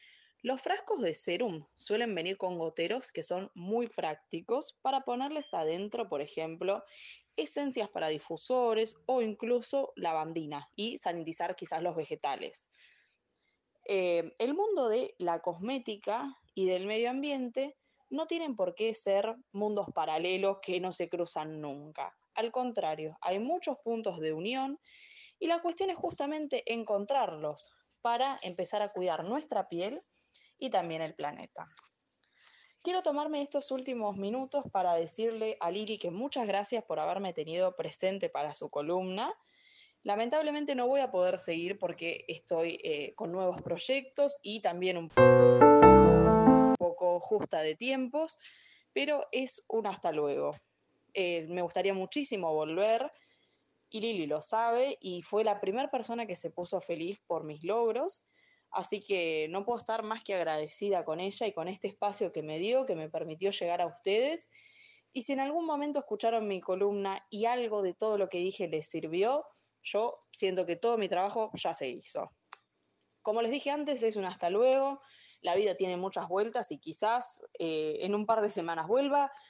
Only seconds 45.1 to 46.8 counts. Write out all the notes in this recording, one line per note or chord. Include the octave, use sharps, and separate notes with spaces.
B2 C5
B3
D4 A4
C2 A4
E3
A3
C4